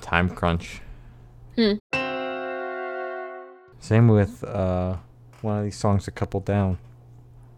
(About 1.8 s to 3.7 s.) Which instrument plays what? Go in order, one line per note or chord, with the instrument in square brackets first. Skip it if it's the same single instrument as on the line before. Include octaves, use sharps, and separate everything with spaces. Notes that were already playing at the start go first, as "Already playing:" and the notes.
[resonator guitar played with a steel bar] C4 [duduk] F#4 [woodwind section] C5 E5 F5 [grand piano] E7